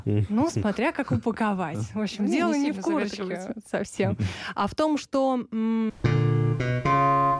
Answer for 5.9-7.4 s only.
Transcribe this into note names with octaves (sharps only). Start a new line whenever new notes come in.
A#2 D3
B2
C#3 F4